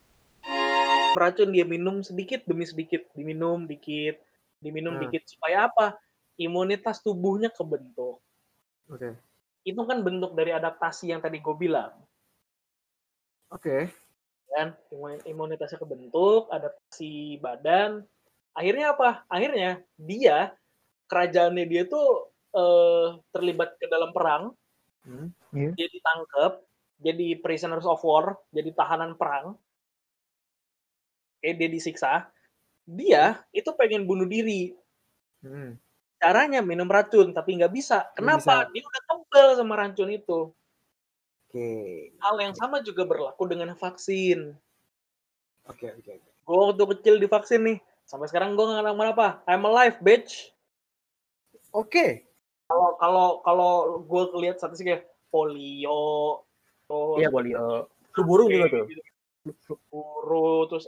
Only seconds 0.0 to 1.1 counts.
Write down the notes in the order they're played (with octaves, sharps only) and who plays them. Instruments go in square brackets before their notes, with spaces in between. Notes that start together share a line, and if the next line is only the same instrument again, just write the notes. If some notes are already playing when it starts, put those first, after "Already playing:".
[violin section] C#4 F4 G#4 A#5